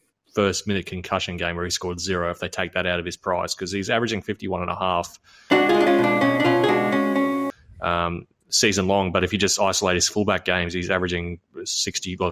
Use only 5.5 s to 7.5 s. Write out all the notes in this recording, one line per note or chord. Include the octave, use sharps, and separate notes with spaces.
G#3 D4 F#4
F4 G#4
G#3
D4
C#4 F4
B2
D4
B2 C#4
D4
B2 C#4 F4
G#4
G#3 D4 F#4
C#4
C#4